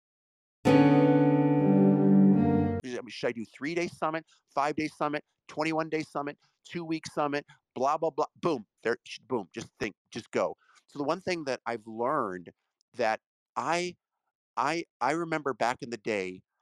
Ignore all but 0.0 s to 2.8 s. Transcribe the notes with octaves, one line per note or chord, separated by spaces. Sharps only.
D3 B3 C#4
G3
F#2 A#3